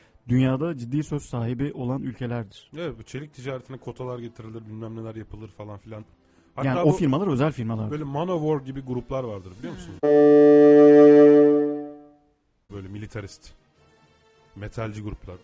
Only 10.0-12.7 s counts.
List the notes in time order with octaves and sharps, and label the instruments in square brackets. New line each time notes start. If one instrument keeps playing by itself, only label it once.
[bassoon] D3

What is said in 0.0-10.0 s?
dünyada ciddi söz sahibi olan ülkelerdir. Evet bu çelik ticaretine kotalar getirilir bilmem neler yapılır falan filan. Hatta yani bu o firmalar özel firmalar. böyle Manowar gibi gruplar vardır biliyor musunuz?